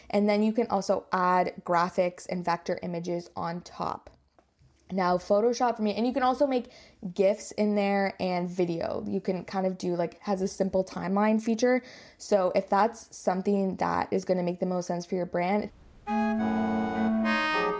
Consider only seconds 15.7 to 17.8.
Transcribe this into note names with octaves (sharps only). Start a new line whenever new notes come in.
A3 G#4 G#5
F#2 A2 F#5
A3
D#4 C#5 C6
F3 F#3 G4 G#4